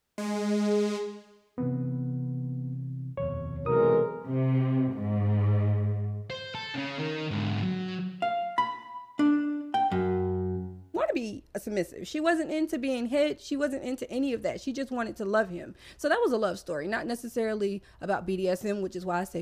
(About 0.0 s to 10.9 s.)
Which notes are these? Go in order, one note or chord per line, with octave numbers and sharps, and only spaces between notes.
G#3
C3 E3 B3 C4
D#1 F2 B2 C#5
B1 C3 E3 G#3 A#4 D#6
C3
G#2
C5
A4
C#3 C#4
D#3 A#4
G#2 D3
F#3
F5
B5
D4
G5
F#2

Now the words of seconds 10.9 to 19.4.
want to be a submissive. She wasn't into being hit. She wasn't into any of that. She just wanted to love him. So that was a love story, not necessarily about BDSM, which is why I say